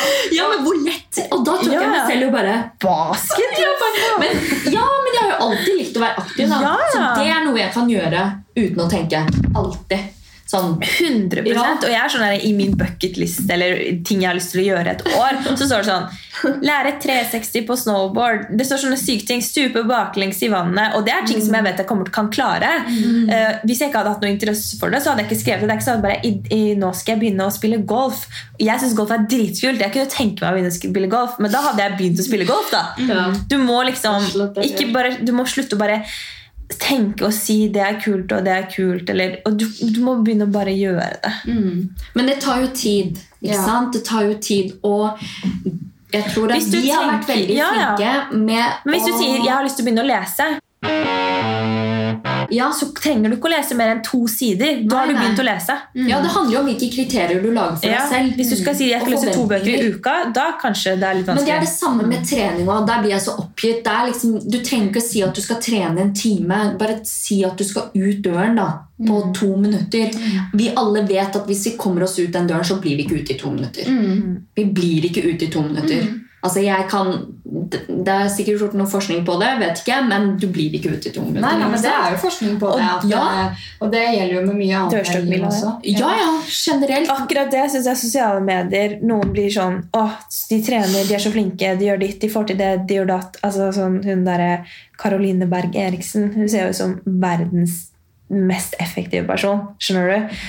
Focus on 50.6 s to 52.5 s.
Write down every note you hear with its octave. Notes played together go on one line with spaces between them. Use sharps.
G#2 D#4
C#4 A#4
A2
C2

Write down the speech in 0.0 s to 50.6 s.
ja, men hvor lett! Og da tok Ja, jeg meg selv i å bare Basket? ja, men, ja, men jeg har jo alltid likt å være aktiv. Da. Så det er noe jeg kan gjøre uten å tenke. Alltid. Sånn 100% Ja. Og jeg er sånn der, I min bucketlist eller ting jeg har lyst til å gjøre et år, så står det sånn Lære 360 på snowboard. Det står sånne syke ting. Stupe baklengs i vannet. Og det er ting som jeg vet jeg kommer til kan klare. Eh, hvis jeg ikke hadde hatt noe interesse for det, så hadde jeg ikke skrevet det. Det er ikke sånn bare, i, i, Nå skal jeg begynne å spille golf. Jeg syns golf er dritkult. Jeg kunne tenke meg å begynne å spille golf, men da hadde jeg begynt å spille golf. da ja. Du må liksom bare, Du må slutte å bare tenke og si 'det er kult' og 'det er kult'. Eller, og du, du må begynne å bare gjøre det. Men det tar jo tid. Ikke Ja. sant? Det tar jo tid, og jeg tror at de du har vært veldig ja, ja. flinke med Men hvis du å- sier 'jeg har lyst til å begynne å lese',